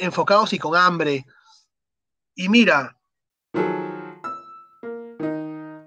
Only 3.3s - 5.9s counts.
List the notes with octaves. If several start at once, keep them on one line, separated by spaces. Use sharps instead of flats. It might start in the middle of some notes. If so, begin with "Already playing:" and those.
D#3 F3 F#3 G#4 A4
E6
A#3
D#3 D#4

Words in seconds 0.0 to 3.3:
enfocados y con hambre. Y mira,